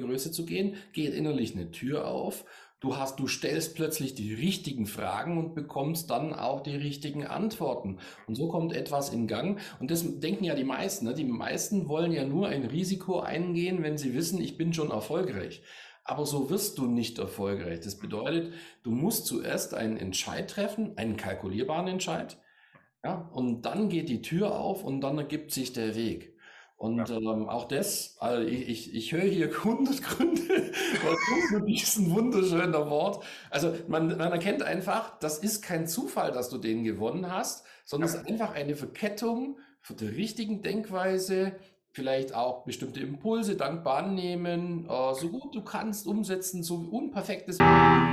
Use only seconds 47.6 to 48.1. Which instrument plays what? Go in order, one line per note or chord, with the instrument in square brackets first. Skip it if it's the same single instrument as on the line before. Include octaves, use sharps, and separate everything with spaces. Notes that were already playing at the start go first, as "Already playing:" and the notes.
Already playing: [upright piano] E2 C3 E3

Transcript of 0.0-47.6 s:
Größe zu gehen, geht innerlich eine Tür auf. Du hast, du stellst plötzlich die richtigen Fragen und bekommst dann auch die richtigen Antworten. Und so kommt etwas in Gang. Und das denken ja die meisten. Ne? Die meisten wollen ja nur ein Risiko eingehen, wenn sie wissen, ich bin schon erfolgreich. Aber so wirst du nicht erfolgreich. Das bedeutet, du musst zuerst einen Entscheid treffen, einen kalkulierbaren Entscheid. Ja, und dann geht die Tür auf und dann ergibt sich der Weg. Und ja. ähm, auch das, also ich, ich, ich höre hier 100 Gründe, warum diesen wunderschönen Wort. Also man, man erkennt einfach, das ist kein Zufall, dass du den gewonnen hast, sondern ja. es ist einfach eine Verkettung von der richtigen Denkweise, vielleicht auch bestimmte Impulse dankbar annehmen, äh, so gut du kannst umsetzen, so unperfekt es